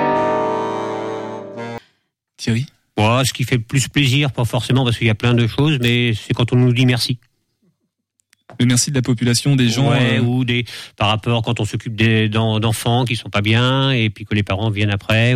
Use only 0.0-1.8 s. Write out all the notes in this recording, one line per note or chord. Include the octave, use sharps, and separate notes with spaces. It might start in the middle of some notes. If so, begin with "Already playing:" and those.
Already playing: D3 G3 B3 D#4
A2
A#2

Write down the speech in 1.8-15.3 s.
Thierry? Ce qui fait plus plaisir, pas forcément parce qu'il y a plein de choses, mais c'est quand on nous dit merci. Le merci de la population, des gens. Ouais, euh, ou des par rapport quand on s'occupe d'enfants qui sont pas bien et puis que les parents viennent après.